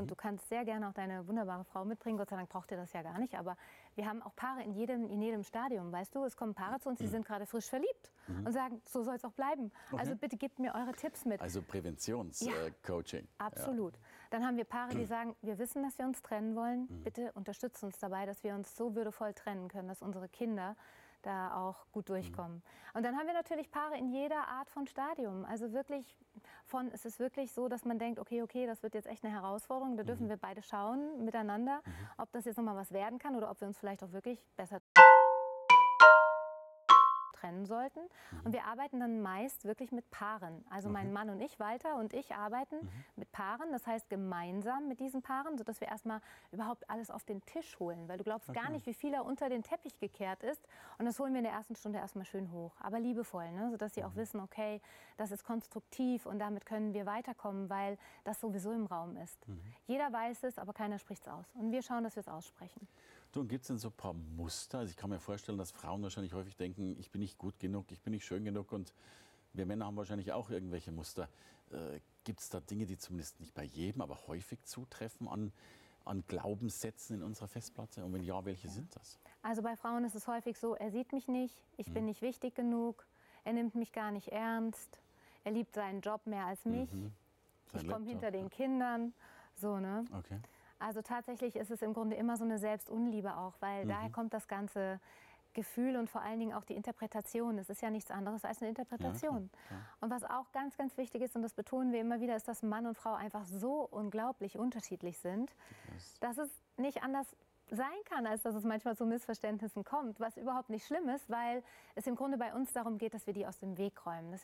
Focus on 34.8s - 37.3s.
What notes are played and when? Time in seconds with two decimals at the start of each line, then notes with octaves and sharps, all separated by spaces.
34.96 C5 A5 A#5 C6 F#6 B6
35.70 B5 D7
36.00 D#5 A#5 C6 F6
36.89 C6 C#6 E6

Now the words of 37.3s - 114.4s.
trennen sollten. Mhm. Und wir arbeiten dann meist wirklich mit Paaren. Also mein Mann und ich, Walter und ich arbeiten mhm. mit Paaren. Das heißt gemeinsam mit diesen Paaren, sodass wir erstmal überhaupt alles auf den Tisch holen. Weil du glaubst okay. gar nicht, wie viel da unter den Teppich gekehrt ist. Und das holen wir in der ersten Stunde erstmal schön hoch. Aber liebevoll, ne? sodass sie auch mhm. wissen, okay, das ist konstruktiv und damit können wir weiterkommen, weil das sowieso im Raum ist. Mhm. Jeder weiß es, aber keiner spricht es aus. Und wir schauen, dass wir es aussprechen. Du, gibt es denn so ein paar Muster? Also ich kann mir vorstellen, dass Frauen wahrscheinlich häufig denken, ich bin nicht gut genug, ich bin nicht schön genug und wir Männer haben wahrscheinlich auch irgendwelche Muster. Äh, gibt es da Dinge, die zumindest nicht bei jedem, aber häufig zutreffen an, an Glaubenssätzen in unserer Festplatte? Und wenn ja, welche ja. sind das? Also bei Frauen ist es häufig so, er sieht mich nicht, ich hm. bin nicht wichtig genug, er nimmt mich gar nicht ernst, er liebt seinen Job mehr als mich. Mhm ich komme hinter den Kindern. So, ne? Okay. Also tatsächlich ist es im Grunde immer so eine Selbstunliebe auch, weil mhm. daher kommt das ganze Gefühl und vor allen Dingen auch die Interpretation. Es ist ja nichts anderes als eine Interpretation. Ja, und was auch ganz, ganz wichtig ist, und das betonen wir immer wieder, ist, dass Mann und Frau einfach so unglaublich unterschiedlich sind, dass es nicht anders sein kann, als dass es manchmal zu Missverständnissen kommt, was überhaupt nicht schlimm ist, weil es im Grunde bei uns darum geht, dass wir die aus dem Weg räumen, dass